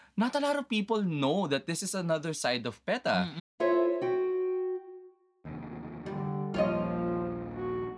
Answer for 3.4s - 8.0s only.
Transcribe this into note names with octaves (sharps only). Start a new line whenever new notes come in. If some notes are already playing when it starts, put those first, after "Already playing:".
E4 F4 A4 C5 C#5 E5
F#4 G5
F1 D#2
D3 G3
A#1 D#2 F3 G3 F4 C#5 D#5
F#4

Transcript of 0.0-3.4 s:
not a lot of people know that this is another side of PETA.